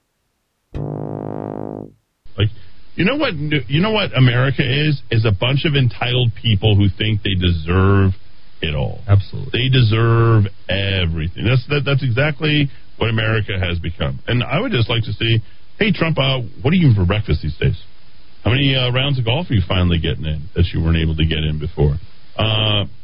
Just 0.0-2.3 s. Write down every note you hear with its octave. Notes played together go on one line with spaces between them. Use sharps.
G#1 A2 D3